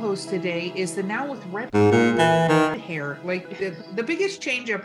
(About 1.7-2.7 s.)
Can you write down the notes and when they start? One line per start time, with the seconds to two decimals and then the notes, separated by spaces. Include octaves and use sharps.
1.74 G#2
1.92 A#2
2.18 E3
2.49 D#3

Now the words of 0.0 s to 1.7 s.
host today is the now with red